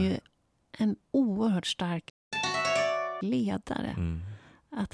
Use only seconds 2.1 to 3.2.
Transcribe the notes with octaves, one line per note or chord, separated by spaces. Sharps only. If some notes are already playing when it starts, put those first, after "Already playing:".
A5
F#4
E5
C#5
D5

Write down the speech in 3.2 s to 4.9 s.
ledare. Mm. Att